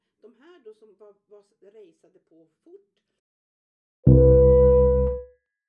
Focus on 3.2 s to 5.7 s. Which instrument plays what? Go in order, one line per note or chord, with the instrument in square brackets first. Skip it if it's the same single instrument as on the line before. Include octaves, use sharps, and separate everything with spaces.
[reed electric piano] C2 [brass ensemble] B4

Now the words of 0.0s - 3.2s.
de här då som var, var raceade på fort,